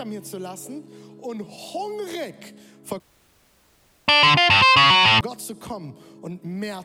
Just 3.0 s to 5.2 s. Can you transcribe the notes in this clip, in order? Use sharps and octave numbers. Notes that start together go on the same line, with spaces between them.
D4
D3
F4
G2
C5
C#3
F#3
A2